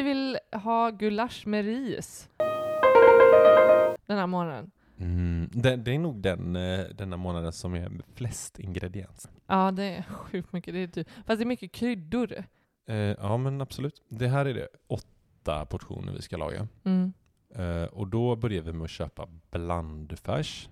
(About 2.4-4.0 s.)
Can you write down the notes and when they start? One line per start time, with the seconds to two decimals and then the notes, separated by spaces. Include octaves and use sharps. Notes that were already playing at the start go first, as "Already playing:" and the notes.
Already playing: D#5
2.83 C5
2.95 A#4
3.02 C5
3.07 A#4
3.20 C5
3.32 D#5
3.45 D#5
3.57 C5
3.69 D#5